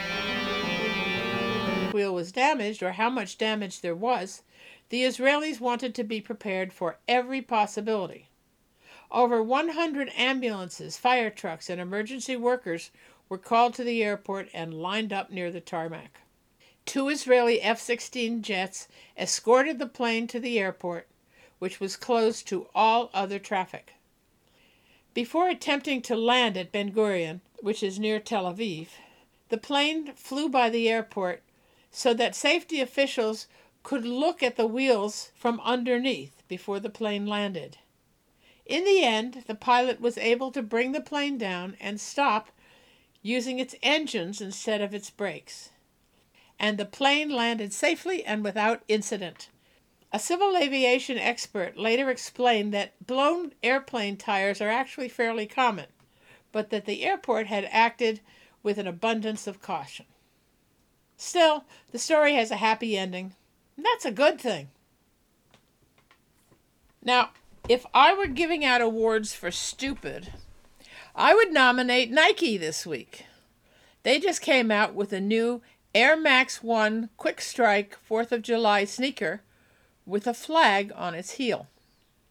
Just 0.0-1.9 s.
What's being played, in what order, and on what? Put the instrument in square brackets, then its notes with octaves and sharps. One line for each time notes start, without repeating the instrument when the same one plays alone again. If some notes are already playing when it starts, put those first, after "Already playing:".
Already playing: [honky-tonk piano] F3 [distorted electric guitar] G3
[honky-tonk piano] G#2
B3
G#3
F3
A3
F#3
A#2
A#2
A3
F#3